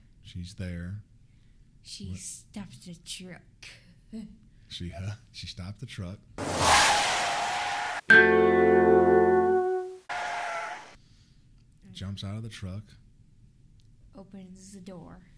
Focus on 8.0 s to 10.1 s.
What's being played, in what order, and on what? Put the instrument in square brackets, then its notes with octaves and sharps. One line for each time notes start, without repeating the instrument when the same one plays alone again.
[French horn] F2 [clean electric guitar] A3 [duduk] F#4 [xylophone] G6